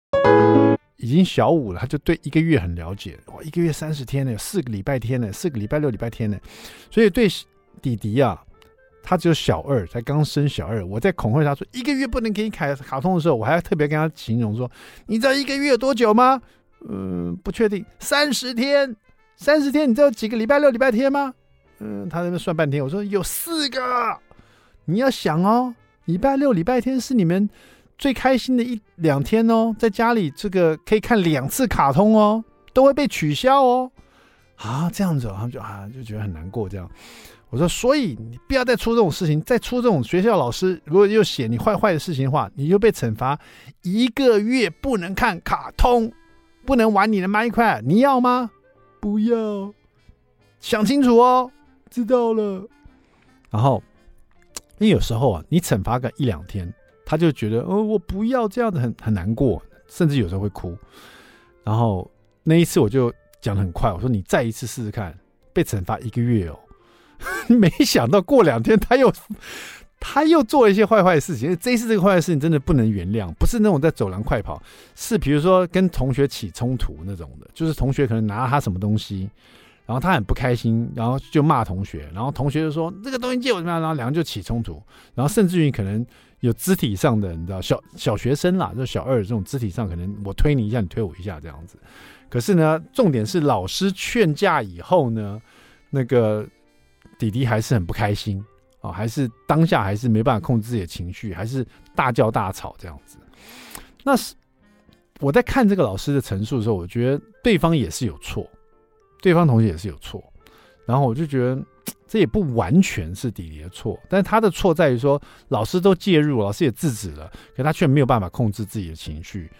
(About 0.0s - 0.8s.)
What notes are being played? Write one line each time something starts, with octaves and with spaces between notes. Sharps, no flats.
C#5
A2 G#4 B4
A2
C#4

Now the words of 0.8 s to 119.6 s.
已经小五了，他就对一个月很了解。哇，一个月三十天呢，有四个礼拜天呢，四个礼拜六、礼拜天呢。所以对弟弟啊，他只有小二，才刚生小二。我在恐吓他说一个月不能给你卡卡通的时候，我还要特别跟他形容说，你知道一个月多久吗？嗯，不确定。三十天，三十天，你知道几个礼拜六、礼拜天吗？嗯，他在那算半天。我说有四个，你要想哦，礼拜六、礼拜天是你们。最开心的一两天哦，在家里这个可以看两次卡通哦，都会被取消哦。啊，这样子，他们就啊就觉得很难过。这样，我说，所以你不要再出这种事情，再出这种学校老师如果又写你坏坏的事情的话，你就被惩罚一个月不能看卡通，不能玩你的麦块，你要吗？不要，想清楚哦。知道了。然后，因为有时候啊，你惩罚个一两天。他就觉得，哦，我不要这样子很，很难过，甚至有时候会哭。然后那一次我就讲得很快，我说你再一次试试看，被惩罚一个月哦。没想到过两天他又他又做了一些坏坏的事情。这一次这个坏的事情真的不能原谅，不是那种在走廊快跑，是比如说跟同学起冲突那种的，就是同学可能拿了他什么东西，然后他很不开心，然后就骂同学，然后同学就说这个东西借我怎么样，然后两个人就起冲突，然后甚至于可能。有肢体上的，你知道，小小学生啦，就小二这种肢体上，可能我推你一下，你推我一下这样子。可是呢，重点是老师劝架以后呢，那个弟弟还是很不开心啊、哦，还是当下还是没办法控制自己的情绪，还是大叫大吵这样子。那是我在看这个老师的陈述的时候，我觉得对方也是有错，对方同学也是有错，然后我就觉得。这也不完全是弟弟的错，但是他的错在于说，老师都介入，老师也制止了，可他却没有办法控制自己的情绪。